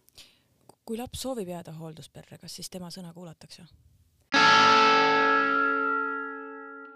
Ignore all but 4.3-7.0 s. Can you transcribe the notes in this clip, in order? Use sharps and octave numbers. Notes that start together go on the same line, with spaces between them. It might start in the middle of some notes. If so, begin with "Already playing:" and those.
C#4 A4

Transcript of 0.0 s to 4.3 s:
kui laps soovib jääda hooldusperre, kas siis tema sõna kuulatakse?